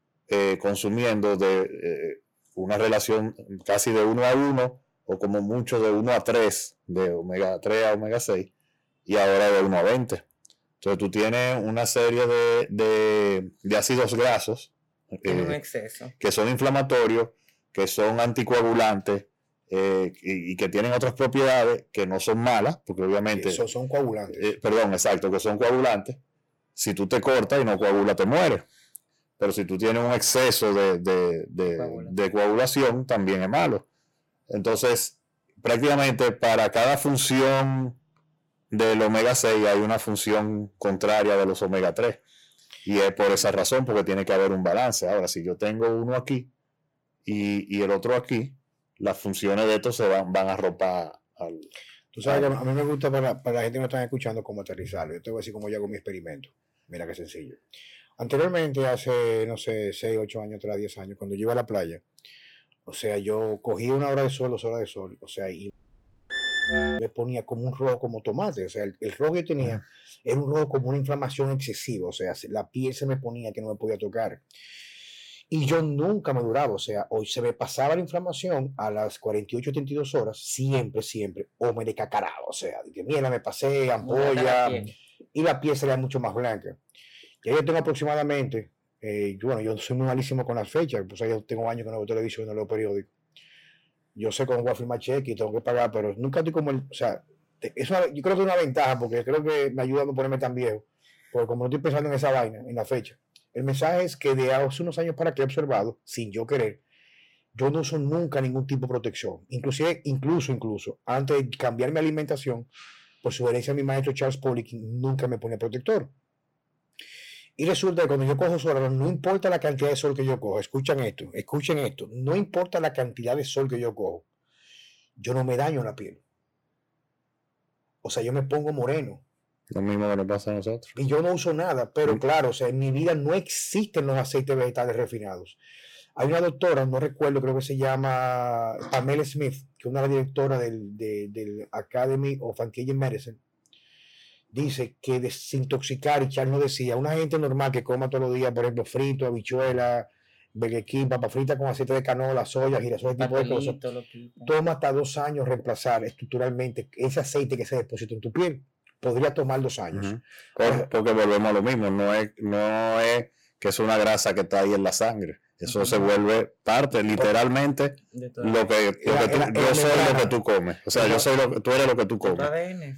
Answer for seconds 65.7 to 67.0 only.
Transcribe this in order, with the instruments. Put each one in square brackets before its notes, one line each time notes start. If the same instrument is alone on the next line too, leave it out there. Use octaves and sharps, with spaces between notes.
[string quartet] A6
[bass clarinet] D2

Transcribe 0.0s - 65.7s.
eh, consumiendo de eh, una relación casi de 1 a 1 o como mucho de 1 a 3, de omega 3 a omega 6, y ahora de 1 a 20. Entonces tú tienes una serie de, ácidos grasos eh, que son inflamatorios, que son anticoagulantes eh, y, que tienen otras propiedades que no son malas, porque obviamente... Son, son coagulantes. Eh, perdón, exacto, que son coagulantes. Si tú te cortas y no coagula, te mueres. Pero si tú tienes un exceso de coagulación, también es malo. Entonces, prácticamente para cada función del omega 6 hay una función contraria de los omega 3. Y es por esa razón, porque tiene que haber un balance. Ahora, si yo tengo uno aquí y, el otro aquí, las funciones de estos se van, van a ropar al... Tú sabes que a mí me gusta para, para la gente que me está escuchando cómo aterrizarlo. Yo te voy a decir cómo yo hago mi experimento. Mira qué sencillo. Anteriormente, hace, no sé, 6, 8 años atrás, 10 años, cuando yo iba a la playa, o sea, yo cogía una hora de sol, dos horas de sol, o sea, y